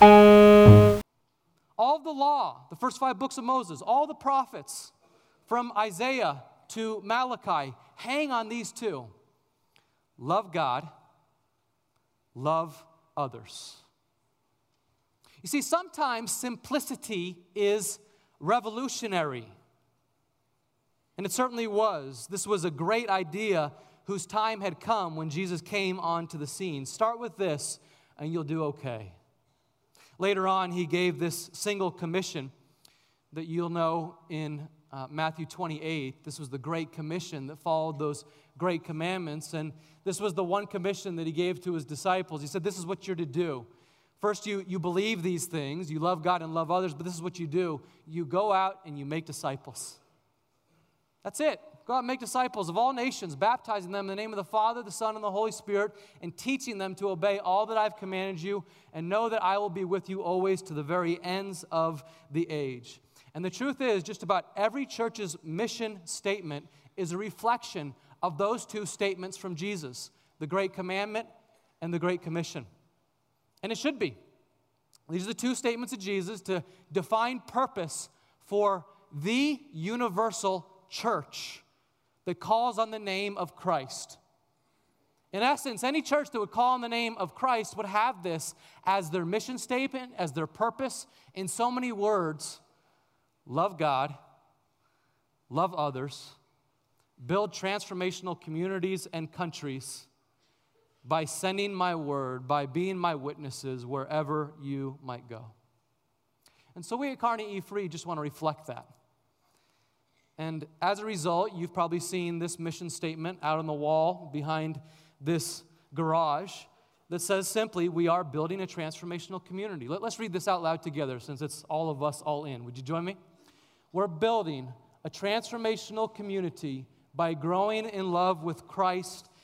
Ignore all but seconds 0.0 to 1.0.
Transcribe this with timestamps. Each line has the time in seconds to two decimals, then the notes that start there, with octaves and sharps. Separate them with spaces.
0.02 G#3 G#5
0.65 A#1 G#2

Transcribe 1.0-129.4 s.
All of the law, the first five books of Moses, all the prophets, from Isaiah to Malachi hang on these two love God, love others. You see, sometimes simplicity is revolutionary. And it certainly was. This was a great idea whose time had come when Jesus came onto the scene. Start with this, and you'll do okay. later on, he gave this single commission that you'll know in uh, Matthew 28. This was the Great Commission that followed those great commandments. And this was the one commission that he gave to his disciples. He said, This is what you're to do. First, you, you believe these things, you love God and love others, but this is what you do you go out and you make disciples. That's it. Go out and make disciples of all nations, baptizing them in the name of the Father, the Son, and the Holy Spirit, and teaching them to obey all that I've commanded you, and know that I will be with you always to the very ends of the age. And the truth is, just about every church's mission statement is a reflection of those two statements from Jesus the Great Commandment and the Great Commission. And it should be. These are the two statements of Jesus to define purpose for the universal church that calls on the name of Christ. In essence, any church that would call on the name of Christ would have this as their mission statement, as their purpose, in so many words love God, love others, build transformational communities and countries by sending my word, by being my witnesses wherever you might go. And so we at Kearney E Free just want to reflect that. And as a result, you've probably seen this mission statement out on the wall behind this garage that says simply, We are building a transformational community. Let, us read this out loud together since it's all of us all in. Would you join me? We're building a transformational community by growing in love with Christ